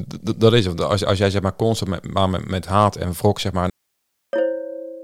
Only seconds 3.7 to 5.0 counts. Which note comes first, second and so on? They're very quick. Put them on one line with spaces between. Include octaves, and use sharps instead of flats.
C#5 E4 C5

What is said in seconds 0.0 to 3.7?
D- dat is het. Als, als jij zeg maar constant met, maar met, met haat en wrok zeg maar